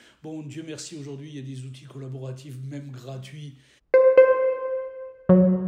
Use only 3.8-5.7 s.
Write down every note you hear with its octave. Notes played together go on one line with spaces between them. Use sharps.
C5
C5
F#3